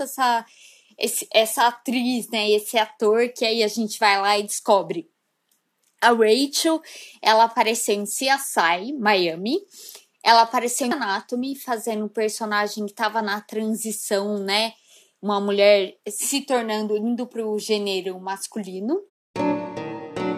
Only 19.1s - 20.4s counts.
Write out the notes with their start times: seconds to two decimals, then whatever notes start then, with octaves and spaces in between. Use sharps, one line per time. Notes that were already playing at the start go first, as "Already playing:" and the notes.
19.36 F#3 D4
19.77 D#3
20.16 F#3 D4